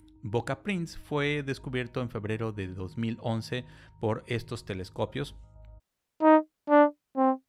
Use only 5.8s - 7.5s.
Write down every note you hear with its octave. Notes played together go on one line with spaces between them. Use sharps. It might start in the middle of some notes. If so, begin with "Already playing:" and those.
D#4
D4
C4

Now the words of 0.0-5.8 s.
Boca Prince fue descubierto en febrero de 2011 por estos telescopios